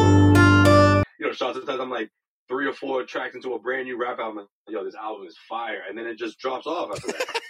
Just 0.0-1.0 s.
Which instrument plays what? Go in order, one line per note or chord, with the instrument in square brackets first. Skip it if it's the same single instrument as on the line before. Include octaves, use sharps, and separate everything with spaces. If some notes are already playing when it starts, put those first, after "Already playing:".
Already playing: [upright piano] G1 G2 F3 [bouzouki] A4
[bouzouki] F4
D4